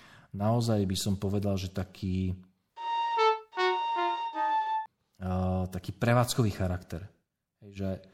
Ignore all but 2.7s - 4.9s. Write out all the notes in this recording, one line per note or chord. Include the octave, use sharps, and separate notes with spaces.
A#5
A4
F#4 A#5
F4
D#4 A5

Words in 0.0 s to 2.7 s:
naozaj by som povedal, že taký,